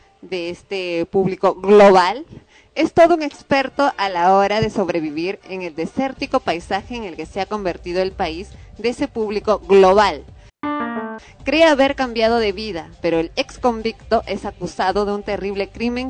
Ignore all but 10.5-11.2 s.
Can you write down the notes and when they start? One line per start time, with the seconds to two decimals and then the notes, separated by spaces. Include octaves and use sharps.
10.63 D4
10.80 A#3
10.96 A3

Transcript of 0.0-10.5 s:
de este público global es todo un experto a la hora de sobrevivir en el desértico paisaje en el que se ha convertido el país de ese público global.